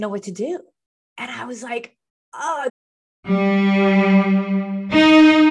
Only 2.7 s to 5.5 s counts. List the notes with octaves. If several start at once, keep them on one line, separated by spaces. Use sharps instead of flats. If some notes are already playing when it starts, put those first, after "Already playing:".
G3
D#4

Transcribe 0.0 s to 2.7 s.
know what to do. And I was like, Oh,